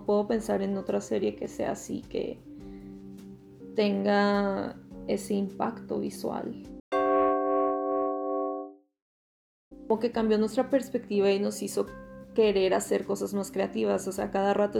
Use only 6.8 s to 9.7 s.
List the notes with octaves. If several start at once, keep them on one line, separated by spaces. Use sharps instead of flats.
D4 G4 C5 E5 F#5 C#6